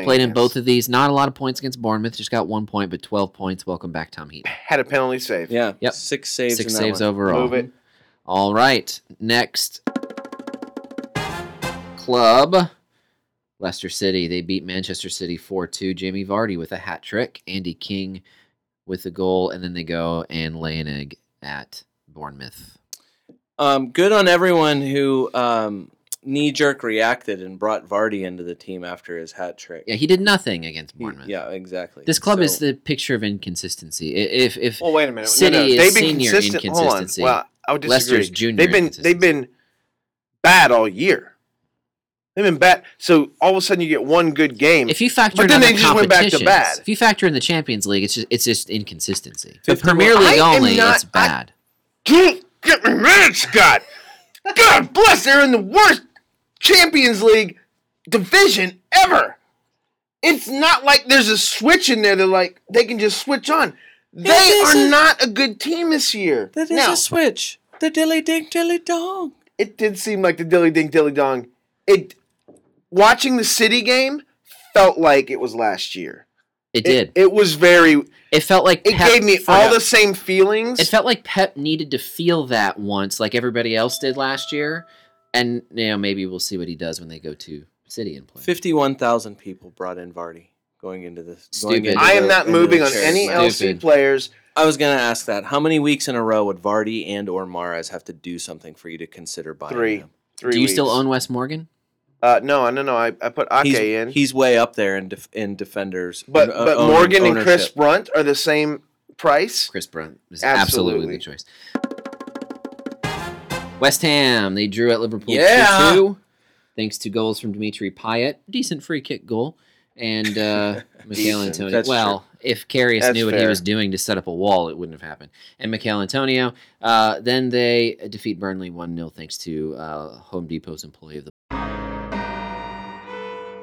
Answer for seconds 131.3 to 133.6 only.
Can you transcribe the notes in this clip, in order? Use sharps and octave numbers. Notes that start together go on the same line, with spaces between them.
A1 G#2 C#3 D#4
B1 G2 A#5 G6
A4 B4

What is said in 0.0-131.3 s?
He playing. played in both of these. Not a lot of points against Bournemouth. Just got one point, but 12 points. Welcome back, Tom Heaton. Had a penalty save. Yeah. Yep. Six saves. Six in that saves one. overall. Move it. All right. Next club Leicester City. They beat Manchester City 4 2. Jamie Vardy with a hat trick. Andy King with a goal. And then they go and lay an egg at Bournemouth. Um, good on everyone who um, knee jerk reacted and brought Vardy into the team after his hat trick. Yeah, he did nothing against He- Bournemouth. yeah, exactly. This club is the picture of inconsistency. If if Well, wait a minute. City no, no. is They've been senior consistent. Hold on. inconsistency. Well, I would disagree. Leicester's junior They've been they've been bad all year. They've been bad. So all of a sudden you get one good game. if you factor But in then other they just went back to bad. if you factor in the Champions League, it's just it's just inconsistency. The Premier League I only, not- it's bad. Can't get me mad, Scott. God bless. They're in the worst Champions League division ever. It's not like there's a switch in there. They're like they can just switch on. They are a- not a good team this year. That is now, a switch. The dilly dink dilly dong. it did seem like the dilly dink dilly dong. It watching the City game felt like it was last year. It did. It, was very. It felt like It Pep gave me forgot- all the same feelings. It felt like Pep needed to feel that once, like everybody else did last year, and you know maybe we'll see what he does when they go to City and play. Fifty-one thousand people brought in Vardy going into this. going Stupid. into I am the- not moving on any. Stupid. LC players. I was going to ask that. How many weeks in a row would Vardy and or Mahrez have to do something for you to consider buying Three. them? Three. Do you still own Wes Morgan? Uh, no, no, no. I, I put Ake He's, in, he's way up there in def, in defenders. but uh, but owner- Morgan and Chris. Brunt are the same price. Chris Brunt is absolutely, Absolutely. the choice. West Ham, they drew at Liverpool Yeah. 2 thanks to goals from Dimitri Payet. Decent free kick goal. And uh, Mikhail Decent. Antonio. That's well, if Karius That's knew what he was doing to set up a wall, it wouldn't have happened. And Michail Antonio. Uh, then they defeat Burnley 1 0 thanks to uh, Home Depot's Employee of the